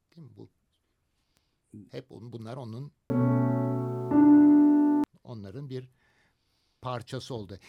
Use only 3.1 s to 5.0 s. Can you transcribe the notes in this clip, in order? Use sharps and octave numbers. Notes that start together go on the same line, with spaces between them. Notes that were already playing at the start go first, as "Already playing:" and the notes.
Already playing: B2 A3 C#4
D4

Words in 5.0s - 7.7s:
onların bir parçası oldu.